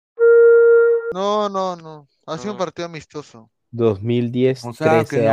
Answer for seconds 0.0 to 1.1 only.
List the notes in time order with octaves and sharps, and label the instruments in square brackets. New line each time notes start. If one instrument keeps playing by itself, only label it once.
[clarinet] A#4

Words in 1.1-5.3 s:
No, no, no. Ha sido un partido amistoso. 2010, O sea, que 13 no.